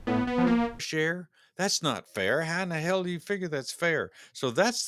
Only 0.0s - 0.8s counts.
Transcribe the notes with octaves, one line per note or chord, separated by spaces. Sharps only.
A2 B3
B3
F3
A#3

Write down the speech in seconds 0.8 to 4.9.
share? That's not fair. How in the hell do you figure that's fair? So that's